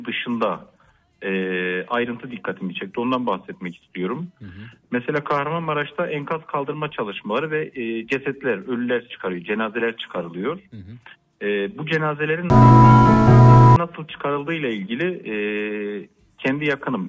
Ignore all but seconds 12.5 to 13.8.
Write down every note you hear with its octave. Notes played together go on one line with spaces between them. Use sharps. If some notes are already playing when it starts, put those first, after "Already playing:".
Already playing: B2 A3 C#4
E4
C#4
A3
B2
E4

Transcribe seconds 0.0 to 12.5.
dışında e, ayrıntı dikkatimi çekti. Ondan bahsetmek istiyorum. Mesela Kahramanmaraş'ta enkaz kaldırma çalışmaları ve e, cesetler, ölüler çıkarıyor, cenazeler çıkarılıyor. E, bu cenazelerin